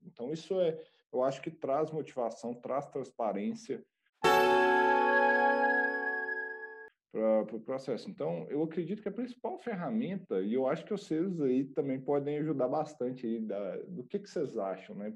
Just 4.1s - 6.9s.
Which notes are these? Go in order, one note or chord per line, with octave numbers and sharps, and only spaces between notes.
B3 C#4 F#4 A4 G#5 G#6